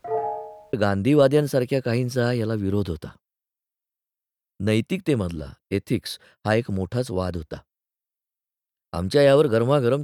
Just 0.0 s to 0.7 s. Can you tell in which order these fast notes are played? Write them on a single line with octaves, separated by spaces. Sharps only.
F5 A4 A5 D#5 G#5